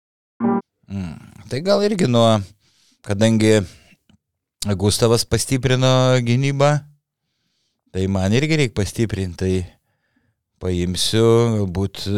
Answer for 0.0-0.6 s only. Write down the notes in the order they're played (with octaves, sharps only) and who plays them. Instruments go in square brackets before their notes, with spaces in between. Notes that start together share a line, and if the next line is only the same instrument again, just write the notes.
[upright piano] A#2 G3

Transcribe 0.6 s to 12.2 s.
Mm. Tai gal irgi nuo, kadangi Gustavas pastiprino gynybą, Tai man irgi reikia pastiprinti, tai paimsiu galbūt